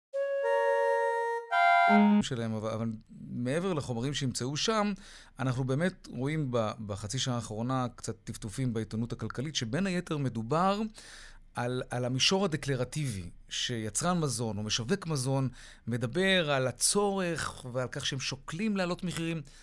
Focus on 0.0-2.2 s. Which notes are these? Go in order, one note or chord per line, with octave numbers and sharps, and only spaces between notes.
C#5
A#4
F5 G5 B5
G#3 A#5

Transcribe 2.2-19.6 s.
שלהם, אבל, אבל מעבר לחומרים שימצאו שם, אנחנו באמת רואים בחצי שעה האחרונה קצת טפטופים בעיתונות הכלכלית, שבין היתר מדובר על, על המישור הדקלרטיבי, שיצרן מזון או משווק מזון מדבר על הצורך ועל כך שהם שוקלים להעלות מחירים.